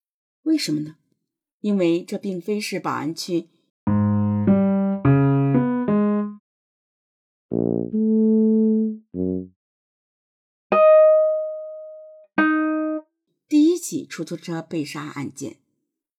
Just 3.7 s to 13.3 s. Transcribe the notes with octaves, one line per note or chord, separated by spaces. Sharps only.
G#2
G3
C#3
B3
G#3
A#1
A3
F#2
D#5
D#4